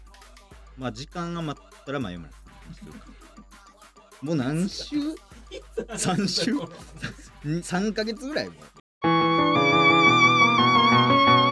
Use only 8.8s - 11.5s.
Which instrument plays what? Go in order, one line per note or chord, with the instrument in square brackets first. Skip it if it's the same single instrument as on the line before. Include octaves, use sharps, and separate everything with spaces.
[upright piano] E3 [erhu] C#6
[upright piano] E3
D4
[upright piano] C#3 [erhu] D6
[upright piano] E3
E3
B2
B2
A#3
[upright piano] B2 [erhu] C#6
[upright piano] A#3
B2
[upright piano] C#4 [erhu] C#6
[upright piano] B2